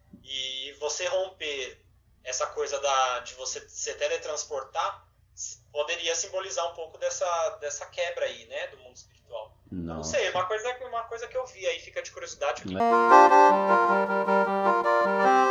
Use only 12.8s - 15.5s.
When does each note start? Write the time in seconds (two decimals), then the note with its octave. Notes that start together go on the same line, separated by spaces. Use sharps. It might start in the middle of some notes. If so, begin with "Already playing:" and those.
Already playing: A#3
12.91 F4 A#4
13.10 D4 G4 C5
13.30 D4 G4 C5
13.50 G3
13.69 F4 A#4
13.88 G3 A#4
14.08 G3 A#4
14.26 G3 A#4
14.46 G3 G4
14.65 F4 A#4
14.85 F4 A#4 D5
15.05 G3 A#4
15.19 D5
15.24 C4 G4 C5